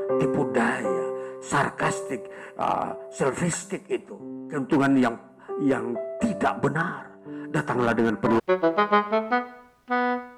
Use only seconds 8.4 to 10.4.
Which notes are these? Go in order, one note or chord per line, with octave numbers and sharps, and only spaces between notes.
F#3
E3
G#3
G#3
A3
B3
B3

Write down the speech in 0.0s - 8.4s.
tipu daya, sarkastik, uh, selfistik itu, keuntungan yang yang tidak benar. Datanglah dengan penuh